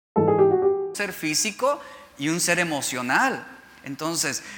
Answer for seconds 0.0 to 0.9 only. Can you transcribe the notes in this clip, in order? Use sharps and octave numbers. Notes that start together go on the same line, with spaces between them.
G#2 E3 A4
G#4
G4
F#4
G4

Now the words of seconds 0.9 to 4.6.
ser físico y un ser emocional. Entonces,